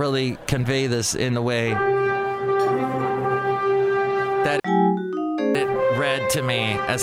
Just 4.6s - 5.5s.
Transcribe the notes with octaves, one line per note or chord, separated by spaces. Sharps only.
F#3 A3 E4 G4 G5 G#5
F#4
D#4 F5
A3 C#4 G#4 C5 D5